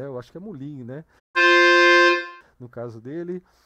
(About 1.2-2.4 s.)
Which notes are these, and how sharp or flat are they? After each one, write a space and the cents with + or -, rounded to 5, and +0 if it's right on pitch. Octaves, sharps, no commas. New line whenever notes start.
F4 +0 C5 +0